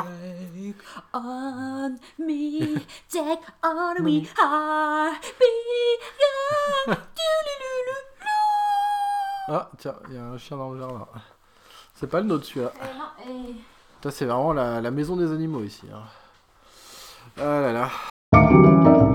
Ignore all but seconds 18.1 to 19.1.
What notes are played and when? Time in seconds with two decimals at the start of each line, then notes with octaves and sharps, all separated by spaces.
18.32 D2 D#3 E5 F5 D6 C#7
18.50 D3 E3 F#3 G3 C4
18.64 E3 C#4
18.84 F#2 C4 D#4 A#4 D5 E5
19.00 C2